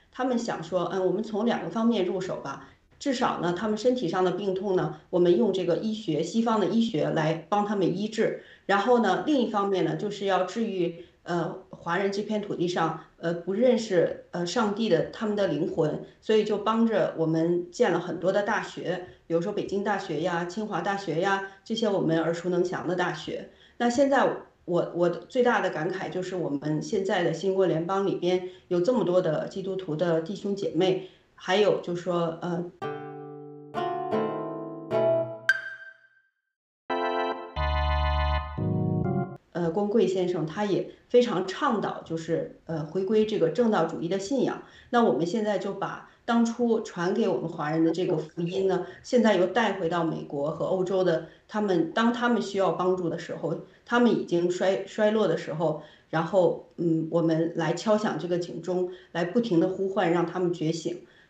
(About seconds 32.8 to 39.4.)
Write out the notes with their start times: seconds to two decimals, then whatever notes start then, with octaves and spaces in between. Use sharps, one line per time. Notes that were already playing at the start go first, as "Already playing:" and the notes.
32.82 D3 G4
33.74 D3 D4 F4 F#4
34.11 D#3 A3 C4 E4
34.91 B2 A3 C#4 E4
35.49 G6
36.90 C4 F4 A4 E5 G5 B5
37.56 D2 D#5 F#5 A5 B5 C6
38.58 G#2 B2 D#3 F#3
39.05 C#3 F#3 G3 F4